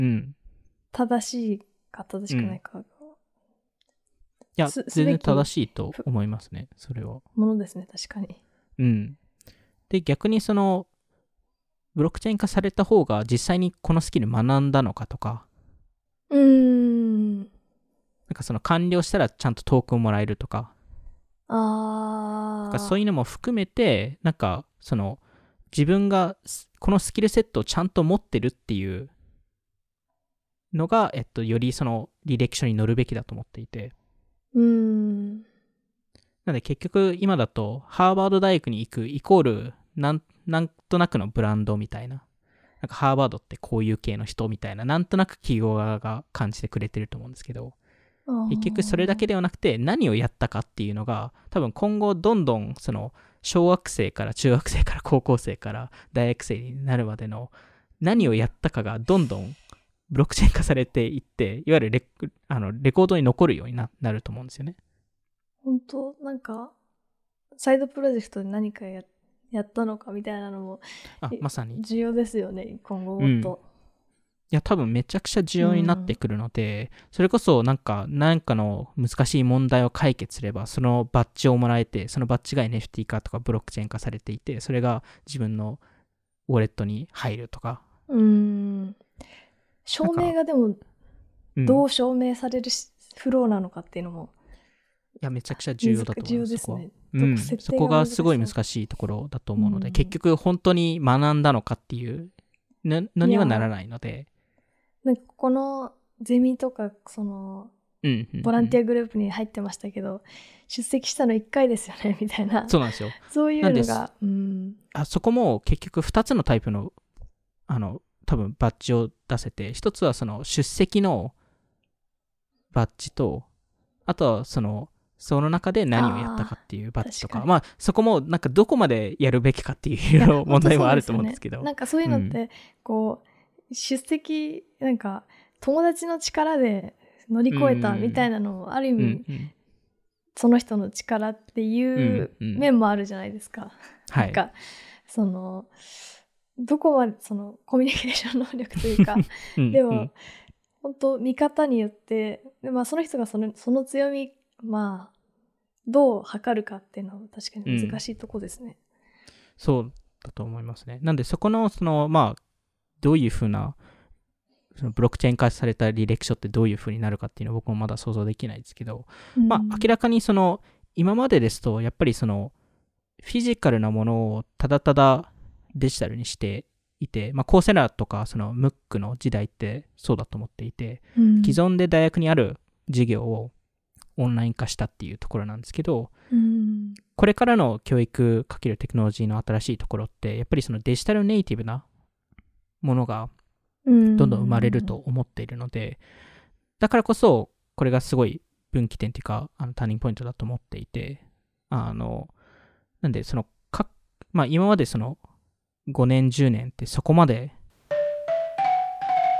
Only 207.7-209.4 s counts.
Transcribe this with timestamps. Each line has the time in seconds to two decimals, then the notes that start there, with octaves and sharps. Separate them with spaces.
207.91 D5
208.28 E5
208.58 G5
208.65 F#5
209.01 G5
209.09 F#5
209.17 F5
209.24 F#5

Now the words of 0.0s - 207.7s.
うん。正しいか正しくないか、いや、す全然正しいと思いますね、それは。ものですね、確かに。うん。で、逆にその、ブロックチェーン化された方が実際にこのスキル学んだのかとか、うーん。なんかその完了したらちゃんとトークンもらえるとか、あー。そういうのも含めて、なんかその自分がすこのスキルセットをちゃんと持ってるっていうのが、えっと、よりその履歴書に載るべきだと思っていて、うーん。なので結局今だとハーバード大学に行くイコールなんなんとなくのブランドみたいな。なんかハーバードってこういう系の人みたいな、なんとなく企業側が感じてくれてると思うんですけど、結局それだけではなくて何をやったかっていうのが多分今後どんどんその小学生から中学生から高校生から大学生になるまでの何をやったかがどんどんブロックチェーン化されていっていわゆるレあのレコードに残るようにななると思うんですよね。本当？なんか、サイドプロジェクトで何かややったのかみたいなのもあまさに重要ですよね、今後もっと。いや、多分めちゃくちゃ重要になってくるので、それこそなんか、なんかの難しい問題を解決すれば、そのバッジをもらえて、そのバッジが NFT 化とかブロックチェーン化されていて、それが自分の ウォレットに入るとか。うん。証明がでも、うん、どう証明されるしフローなのかっていうのも、いや、めちゃくちゃ重要だと思います。重要ですそこはね。うん、そこがすごい難しいところだと思うので、うん結局本当に学んだのかっていうののにはならないので、なんかこのゼミとか、その、うんうんうんボランティアグループに入ってましたけど、出席したの1回ですよね、 みたいな。そうなんですよ。そういうのが、うん。あそこも結局2つのタイプの、あの、多分バッジを出せて、一つはその出席のバッジと、あとはその、その中で何をやったかっていうバッジとか、確かにまあそこもなんかどこまでやるべきかっていう問題もあると思うんですけど。なんかそういうのって、こう、出席、なんか、友達の力で乗り越えたみたいなのを、ある意味、うんうんその人の力っていううんうん面もあるじゃないですか。はい。なんか、その、どこまで、その、コミュニケーション能力というか、うんでもうん、本当見方によって、でまあ、その人がそのその強み、まあ、どう測るかっていうのは確かに難しいとこですね。そうだと思いますね。なんでそこの、その、まあ、どういうふうな、そのブロックチェーン化された履歴書ってどういうふうになるかっていうのは僕もまだ想像できないですけど、まあ、明らかにその、今までですと、やっぱりその、フィジカルなものをただただデジタルにしていて、まあ、コーセラとか、その、ムックの時代ってそうだと思っていて、うん。既存で大学にある授業をオンライン化したっていうところなんですけど、うん。これからの教育かけるテクノロジーの新しいところって、やっぱりそのデジタルネイティブなものがうん。どんどん生まれると思っているので、だからこそ、これがすごい分岐点というか、あのターニングポイントだと思っていて、あの、なんで、その、か、まあ今までその、5年、10年ってそこまで、